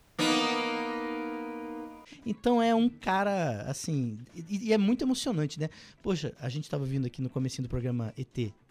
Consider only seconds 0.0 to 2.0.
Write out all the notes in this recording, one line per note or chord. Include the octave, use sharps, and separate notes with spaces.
A#3 B3 D#4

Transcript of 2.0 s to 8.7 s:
Então é um cara, assim, e, e é muito emocionante, né? Poxa, a gente tava vindo aqui no comecinho do programa ET.